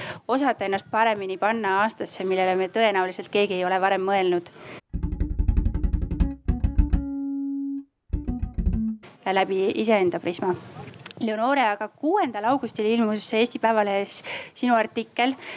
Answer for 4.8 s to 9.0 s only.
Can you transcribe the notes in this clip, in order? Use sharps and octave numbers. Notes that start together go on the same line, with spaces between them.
C#4
D4
C#4
D4
C#4
D4
C#4
D4
C#4
D4
C#4
D4
C#4
D4
C#4
B3
C#4
D4
C#4
D4
B3
B3
A3
G3
A3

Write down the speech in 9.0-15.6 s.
läbi iseenda prisma Leonore, aga kuuendal augustil ilmus Eesti Päevalehes sinu artikkel,